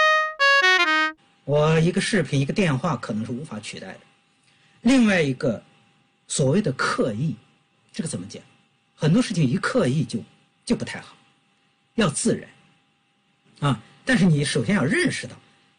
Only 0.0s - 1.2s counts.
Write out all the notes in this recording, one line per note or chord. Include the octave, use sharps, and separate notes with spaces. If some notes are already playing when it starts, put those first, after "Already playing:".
Already playing: D#5
C#5
F#4
F4
D#4